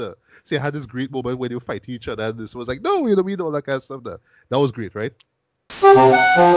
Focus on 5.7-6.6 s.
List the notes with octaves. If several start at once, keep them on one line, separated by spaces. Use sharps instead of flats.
G4
C3
F#5
F3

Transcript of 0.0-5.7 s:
So he had this great moment when they were fighting each other, and this was like, no, you know, we know that kind of stuff. That that was great, right?